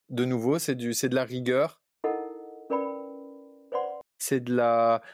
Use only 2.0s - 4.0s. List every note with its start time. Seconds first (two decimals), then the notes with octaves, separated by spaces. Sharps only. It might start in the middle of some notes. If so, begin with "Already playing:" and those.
2.04 D#4 E4 A4 A#4 D#5 F#5
2.70 C#4 A#4 B4 D5 G5 B5
3.72 B4 C5 D5 F#5 C6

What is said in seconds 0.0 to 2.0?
De nouveau, c'est du c'est de la rigueur,